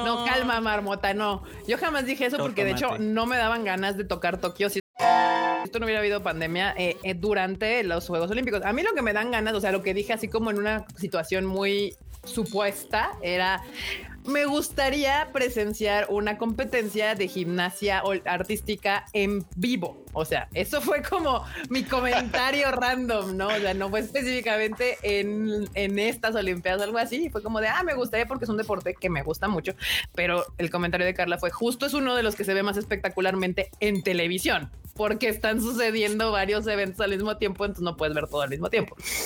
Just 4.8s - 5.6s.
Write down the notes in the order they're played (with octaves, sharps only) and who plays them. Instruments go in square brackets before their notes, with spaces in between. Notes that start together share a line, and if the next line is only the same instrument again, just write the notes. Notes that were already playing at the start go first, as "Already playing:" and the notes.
[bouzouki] F3 A#3 E4 [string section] F#5 A5